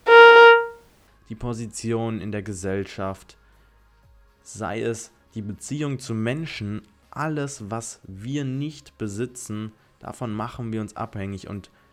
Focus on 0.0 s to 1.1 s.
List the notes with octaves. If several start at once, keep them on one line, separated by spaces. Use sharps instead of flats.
A#4